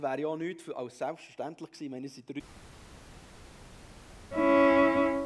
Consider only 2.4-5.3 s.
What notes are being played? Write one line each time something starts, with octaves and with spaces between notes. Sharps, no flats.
C#4 E4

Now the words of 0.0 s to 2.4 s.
wäre ja nichts als selbstverständlich gewesen. Meine, in drei